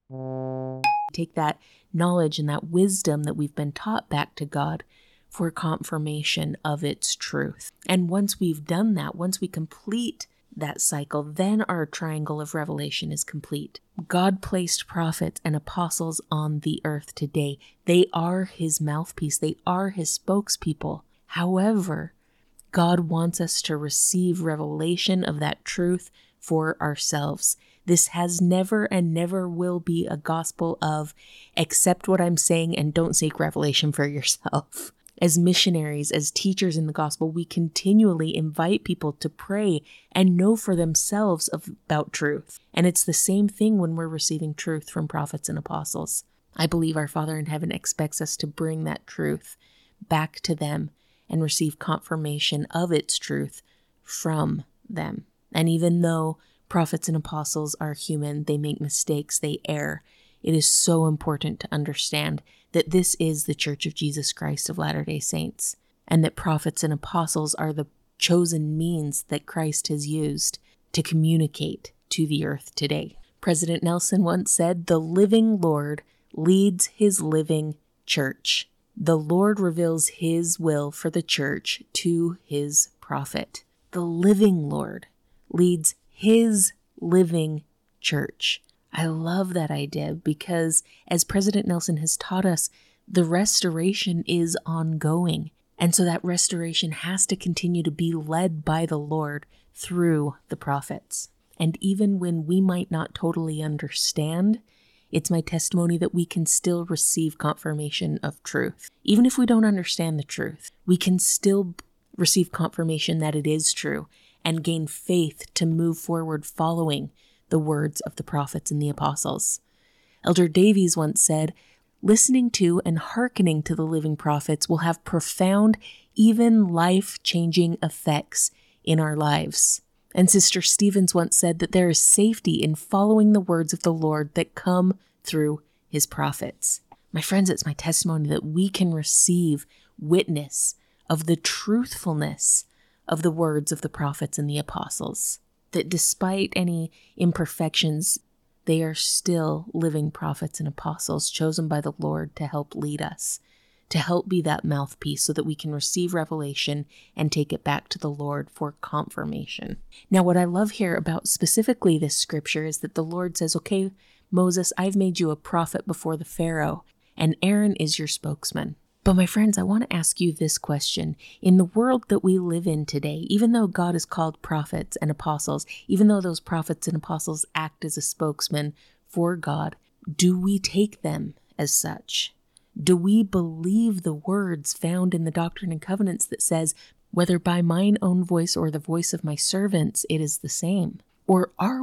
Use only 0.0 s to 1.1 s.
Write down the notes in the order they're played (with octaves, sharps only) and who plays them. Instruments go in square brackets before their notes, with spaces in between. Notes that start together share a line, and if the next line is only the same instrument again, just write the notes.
[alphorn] C3
[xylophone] G#5